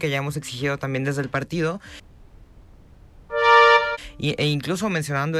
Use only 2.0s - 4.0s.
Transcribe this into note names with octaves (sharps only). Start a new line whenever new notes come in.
A#4 D5